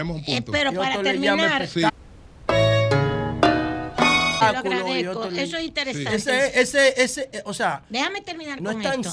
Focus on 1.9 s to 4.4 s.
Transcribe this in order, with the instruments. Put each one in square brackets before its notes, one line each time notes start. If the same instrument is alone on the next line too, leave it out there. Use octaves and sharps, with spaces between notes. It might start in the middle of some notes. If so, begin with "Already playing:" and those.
[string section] A1 C#5 A#6 [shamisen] E4 E5
[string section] D#2 [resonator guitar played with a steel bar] C#3 G#4
[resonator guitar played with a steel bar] B2 D#4 F#4 [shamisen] D5 F5
[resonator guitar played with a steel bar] E2 [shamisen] B3 D4 [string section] F#5 C#6 D#6